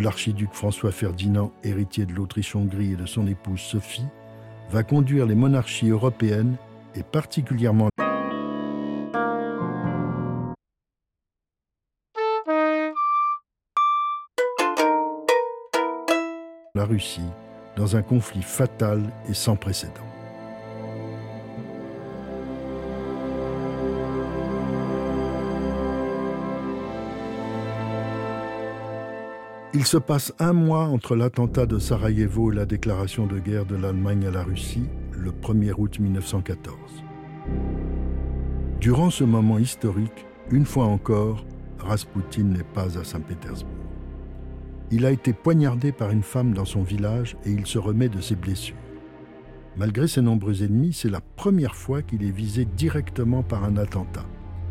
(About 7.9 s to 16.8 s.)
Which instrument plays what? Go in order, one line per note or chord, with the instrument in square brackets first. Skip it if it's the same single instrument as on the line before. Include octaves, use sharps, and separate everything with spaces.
[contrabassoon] C#2 [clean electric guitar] A#3 C4 [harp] B4 [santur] C#5 D#5
[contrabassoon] D2 [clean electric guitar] E4
[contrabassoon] D2 [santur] A#3
[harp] B2 F3 C6
[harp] E1 [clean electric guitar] B1 D4
[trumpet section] A4
D#4
D6
[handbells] D6
[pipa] B4
D4 F4 A4 C6
D3 D#4 A#4
A#4 B4
B3 E4 A#4
E4 E5